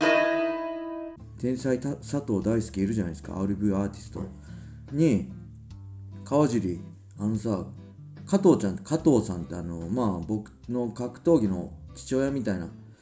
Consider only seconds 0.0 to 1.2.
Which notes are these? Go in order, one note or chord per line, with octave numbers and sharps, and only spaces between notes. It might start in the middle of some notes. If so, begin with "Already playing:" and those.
D#4 E4 A#4 D#5